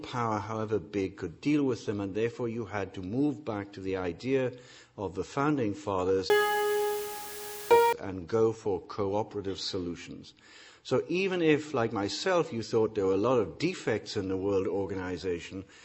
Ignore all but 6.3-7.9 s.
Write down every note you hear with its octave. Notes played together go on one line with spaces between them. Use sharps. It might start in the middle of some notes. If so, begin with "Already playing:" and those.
Already playing: G#4
A#4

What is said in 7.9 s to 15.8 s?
and go for cooperative solutions. So even if, like myself, you thought there were a lot of defects in the world organization,